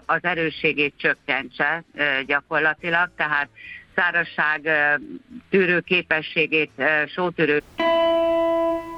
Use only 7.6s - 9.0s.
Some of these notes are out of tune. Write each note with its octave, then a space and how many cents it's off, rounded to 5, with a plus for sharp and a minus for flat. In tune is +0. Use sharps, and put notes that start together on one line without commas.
E4 +15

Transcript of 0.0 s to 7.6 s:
az erősségét csökkentse gyakorlatilag, tehát szárazság tűrő képességét, sótűrő